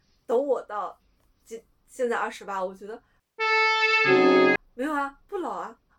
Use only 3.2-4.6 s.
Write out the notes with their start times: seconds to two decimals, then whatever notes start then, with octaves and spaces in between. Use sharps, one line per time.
3.40 A4
4.05 C#3 F#3 C4 D#4 F#4 G#4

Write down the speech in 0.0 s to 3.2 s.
等我到现现在二十八，我觉得。